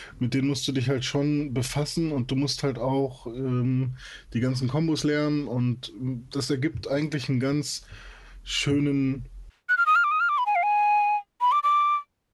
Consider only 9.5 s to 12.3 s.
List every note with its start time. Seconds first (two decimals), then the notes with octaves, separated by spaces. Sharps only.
9.69 F#6
9.78 F6
9.86 D#6
9.95 F6
10.04 D6
10.11 D#6
10.20 F6
10.29 D6
10.38 B5
10.46 G#5
10.55 F5
10.63 G#5
11.41 B5
11.52 D6
11.63 D6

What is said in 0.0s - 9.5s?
mit denen musst du dich halt schon befassen und du musst halt auch ähm, die ganzen Kombos lernen und das ergibt eigentlich einen ganz schönen